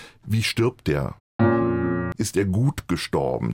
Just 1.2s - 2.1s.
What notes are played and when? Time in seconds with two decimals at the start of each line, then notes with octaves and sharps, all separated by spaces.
1.39 A#2 C#4
1.61 F2
1.82 F2